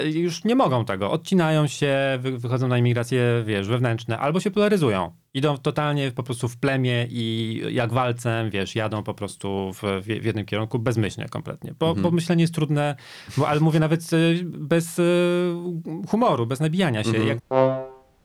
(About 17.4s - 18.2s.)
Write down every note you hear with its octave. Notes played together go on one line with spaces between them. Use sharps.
C3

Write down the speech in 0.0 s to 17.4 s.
już nie mogą tego. Odcinają się, wy, wychodzą na imigracje, wiesz, wewnętrzne, albo się polaryzują. Idą totalnie po prostu w plemię i jak walcem, wiesz, jadą po prostu w, w w jednym kierunku bezmyślnie kompletnie. Bo, bo myślenie jest trudne, bo, ale mówię nawet y, bez y, humoru, bez nabijania się. Jak